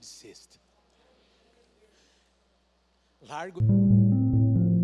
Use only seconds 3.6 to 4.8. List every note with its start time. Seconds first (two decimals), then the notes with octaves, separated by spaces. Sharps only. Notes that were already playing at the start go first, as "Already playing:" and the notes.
Already playing: A2
3.69 G3
3.90 A2
4.12 C4
4.33 A2
4.55 F3